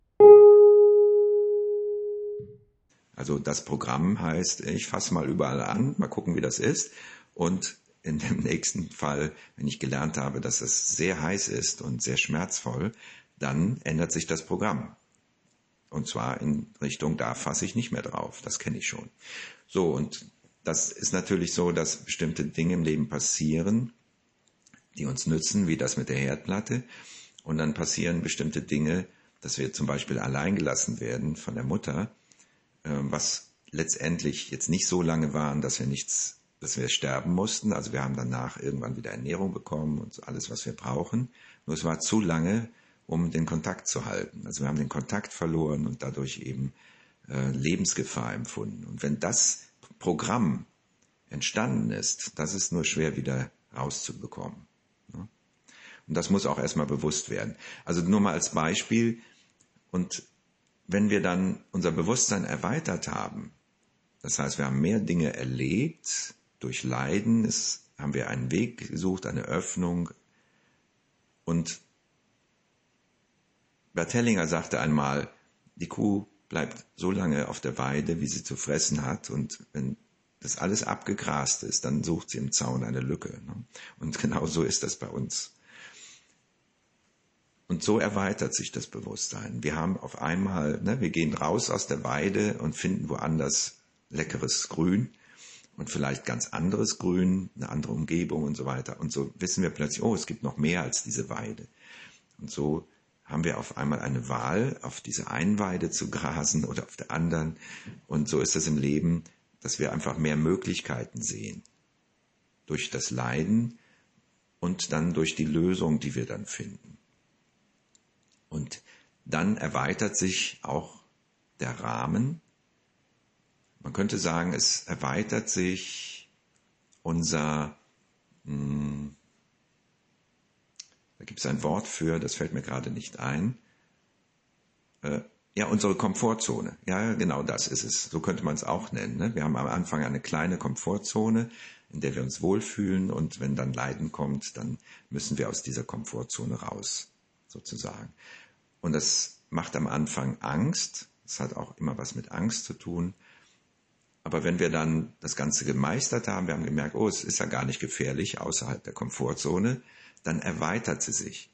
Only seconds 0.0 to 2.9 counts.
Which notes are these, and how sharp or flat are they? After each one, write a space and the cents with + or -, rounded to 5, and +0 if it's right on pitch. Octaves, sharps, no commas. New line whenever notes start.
G#4 -5